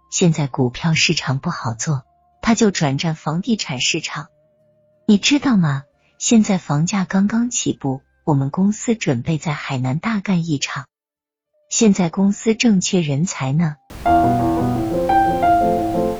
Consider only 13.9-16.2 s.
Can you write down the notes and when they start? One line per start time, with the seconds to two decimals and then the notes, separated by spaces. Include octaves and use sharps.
14.05 E2 F5
14.23 B2 G3 B3
14.39 E2
14.57 B2 G3 B3
14.75 A2
14.91 F3 C4
15.08 A2 G5
15.26 F3 C4
15.42 A2 F5
15.61 F3 A3 C4
15.77 A2
15.94 F3 A3 C4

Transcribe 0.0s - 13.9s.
现在股票市场不好做，他就转战房地产市场。”你知道吗？现在房价刚刚起步，我们公司准备在海南大干一场。现在公司正缺人才呢，